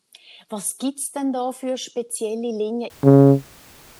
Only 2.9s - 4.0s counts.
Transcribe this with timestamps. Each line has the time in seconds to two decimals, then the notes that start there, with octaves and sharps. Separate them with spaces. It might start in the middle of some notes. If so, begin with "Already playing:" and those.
3.04 C#3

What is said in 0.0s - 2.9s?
Was gibt es denn da für spezielle Linien?